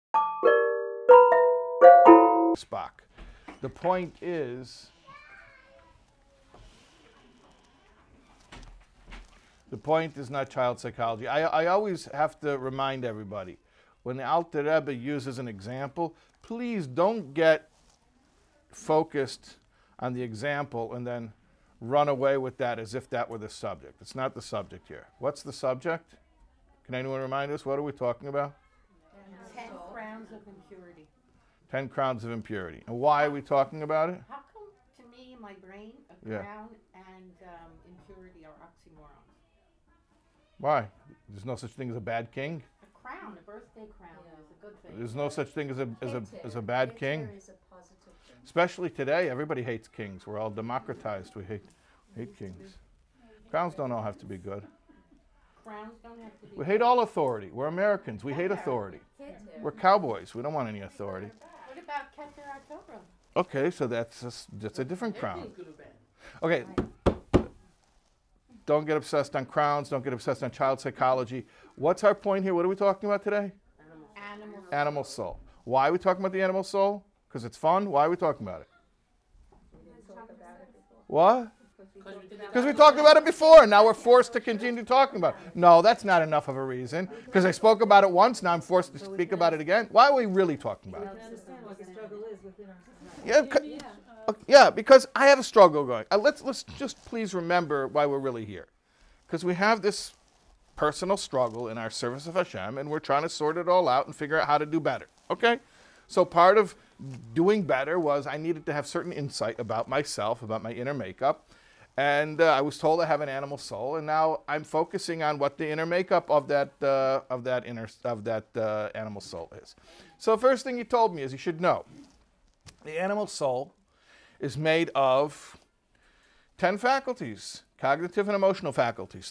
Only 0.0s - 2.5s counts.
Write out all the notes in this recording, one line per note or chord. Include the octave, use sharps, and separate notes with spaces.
A5 D6
G4 A#4 D5
B4 A#5 B5
E5
G#4 C5 C#5 F5
E4 F#4 A4 G5 A#5 B5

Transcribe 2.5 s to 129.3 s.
Spock. The point is The point is not child psychology. I, I always have to remind everybody when the Alter Rebbe uses an example, please don't get focused on the example and then run away with that as if that were the subject. It's not the subject here. What's the subject? Can anyone remind us? What are we talking about? Ten crowns of impurity. Ten crowns of impurity. And why are we talking about it? How come, to me, in my brain, a Yeah. crown and um, impurity are oxymorons? Why? There's no such thing as a bad king. A crown, a birthday crown, is a good thing. There's no such thing as a as a as a bad king. is a positive thing. Especially today, everybody hates kings. We're all democratized. We hate hate kings. Crowns don't all have to be good. Crowns don't have to be. We hate all authority. We're Americans. We hate authority. We're cowboys. We don't want any authority. What about Keter Arturo? Okay, so that's a, s- that's a different crown. Everything's good or bad. Okay. Don't get obsessed on crowns. Don't get obsessed on child psychology. What's our point here? What are we talking about today? Animal. Animal soul. Why are we talking about the animal soul? Because it's fun. Why are we talking about it? What? Because we talked about it before, and now we're forced to continue talking about it. No, that's not enough of a reason. Because I spoke about it once, now I'm forced to speak about it again. Why are we really talking about it? Yeah, yeah, because I have a struggle going. Uh, let's let's just please remember why we're really here, because we have this personal struggle in our service of Hashem, and we're trying to sort it all out and figure out how to do better. Okay, so part of doing better was I needed to have certain insight about myself, about my inner makeup, and uh, I was told I have an animal soul, and now I'm focusing on what the inner makeup of that uh, of that inner of that uh, animal soul is. So first thing he told me is you should know the animal soul is made of 10 faculties cognitive and emotional faculties.